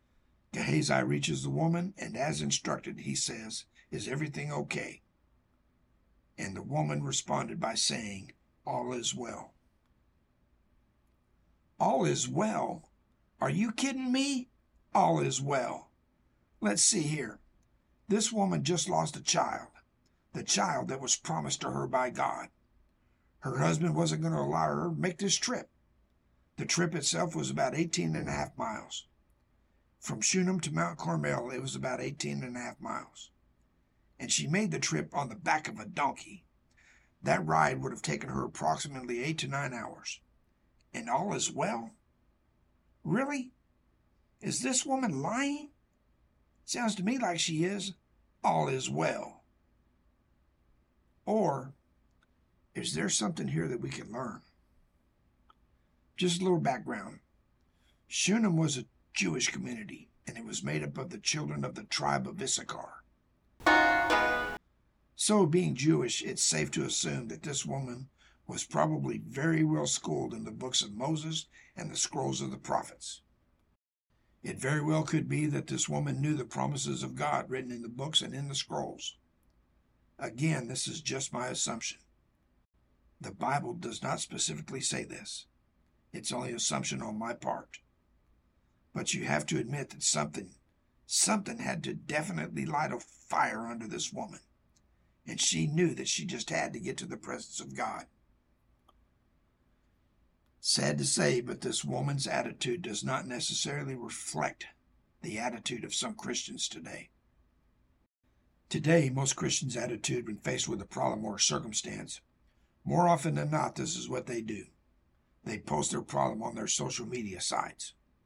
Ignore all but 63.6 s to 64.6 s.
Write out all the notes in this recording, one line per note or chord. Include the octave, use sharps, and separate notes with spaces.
C#4 D#4 F4 F#4
G#3 B3 F4 B4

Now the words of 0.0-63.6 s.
Gehazi reaches the woman, and as instructed, he says, Is everything okay? And the woman responded by saying, All is well. All is well? Are you kidding me? All is well. Let's see here. This woman just lost a child, the child that was promised to her by God. Her husband wasn't going to allow her to make this trip. The trip itself was about 18 and a half miles. From Shunem to Mount Carmel, it was about 18 and a half miles. And she made the trip on the back of a donkey. That ride would have taken her approximately eight to nine hours. And all is well? Really? Is this woman lying? Sounds to me like she is. All is well. Or is there something here that we can learn? Just a little background. Shunem was a Jewish community, and it was made up of the children of the tribe of Issachar.